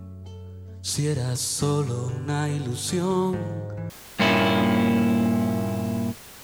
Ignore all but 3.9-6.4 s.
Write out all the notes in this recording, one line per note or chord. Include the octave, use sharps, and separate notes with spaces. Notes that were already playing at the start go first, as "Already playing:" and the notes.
G2 A#2 A#3 C#4 E4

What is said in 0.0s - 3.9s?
Si eras solo una ilusión